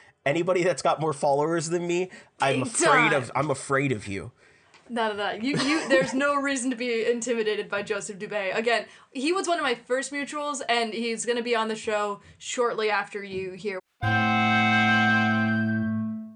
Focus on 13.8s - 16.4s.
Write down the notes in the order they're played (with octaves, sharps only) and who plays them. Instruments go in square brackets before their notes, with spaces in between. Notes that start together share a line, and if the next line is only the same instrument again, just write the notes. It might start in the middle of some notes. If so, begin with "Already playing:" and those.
[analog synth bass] A2 [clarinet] A3 [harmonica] C4 F#5 [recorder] G6